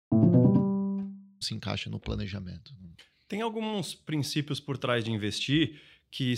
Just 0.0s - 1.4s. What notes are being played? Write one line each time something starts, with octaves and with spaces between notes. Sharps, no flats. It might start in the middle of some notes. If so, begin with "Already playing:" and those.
A2
F3
B2
G3
G3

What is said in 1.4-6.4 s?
se encaixa no planejamento. Tem alguns princípios por trás de investir que